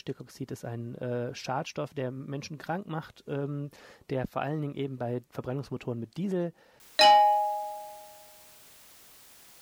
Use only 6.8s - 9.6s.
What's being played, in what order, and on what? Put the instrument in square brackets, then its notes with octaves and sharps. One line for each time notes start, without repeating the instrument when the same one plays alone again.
[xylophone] D#5 G#5 F#7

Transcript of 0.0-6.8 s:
Stickoxid ist ein äh, Schadstoff, der Menschen krank macht, ähm, der vor allen Dingen eben bei Verbrennungsmotoren mit Diesel